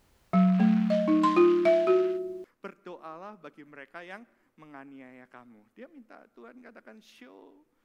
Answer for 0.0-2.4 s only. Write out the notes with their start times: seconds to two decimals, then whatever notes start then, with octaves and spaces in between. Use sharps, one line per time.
0.33 F#3
0.60 A3
0.90 D#5
1.08 D#4
1.23 C6
1.36 F4
1.65 E5
1.87 F#4